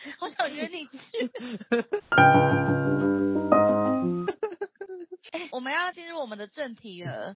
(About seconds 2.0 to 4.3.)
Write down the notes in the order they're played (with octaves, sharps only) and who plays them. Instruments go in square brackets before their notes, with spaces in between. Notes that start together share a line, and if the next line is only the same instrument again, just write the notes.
[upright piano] F6
C#2 G5 G6
C#2
C#2
C#2
G2
G2
G2
D#4
G#2 D#5 D#6
G#2
C4
F3